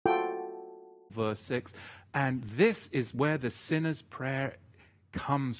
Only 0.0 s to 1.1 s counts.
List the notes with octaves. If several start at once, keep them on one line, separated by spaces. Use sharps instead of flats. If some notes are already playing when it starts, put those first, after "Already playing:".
F4 F#4 A4 G5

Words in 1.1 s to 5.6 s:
verse 6. And this is where the sinner's prayer comes